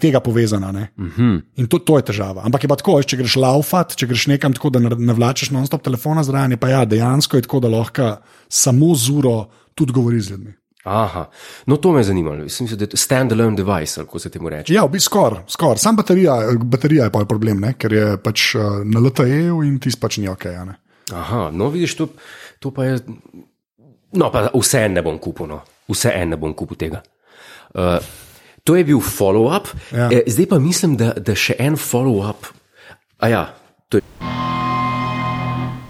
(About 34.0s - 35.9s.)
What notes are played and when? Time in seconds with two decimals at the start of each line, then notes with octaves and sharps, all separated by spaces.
34.21 E2 B2 F#4 D#5 C6